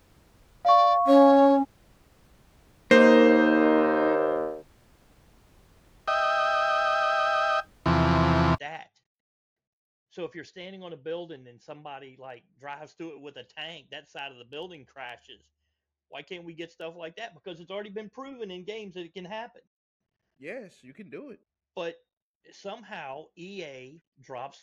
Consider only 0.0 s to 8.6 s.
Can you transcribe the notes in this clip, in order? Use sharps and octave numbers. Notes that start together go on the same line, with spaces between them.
D5 F5 C#6
C#4 C#5
D#2 A#3 D#4 C5
D#5 E5 G5
E2 C3 E3 F3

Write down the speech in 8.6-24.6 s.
that? So if you're standing on a building and somebody like drives through it with a tank, that side of the building crashes. Why can't we get stuff like that? Because it's already been proven in games that it can happen. Yes, you can do it. But somehow EA drops